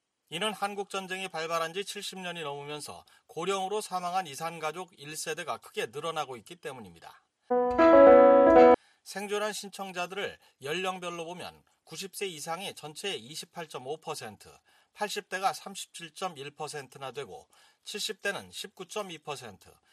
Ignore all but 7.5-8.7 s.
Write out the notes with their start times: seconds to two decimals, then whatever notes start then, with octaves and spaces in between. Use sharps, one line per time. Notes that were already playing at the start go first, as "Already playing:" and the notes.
Already playing: B3
7.79 E4
7.93 C#4
8.06 B3
8.46 E4
8.56 B3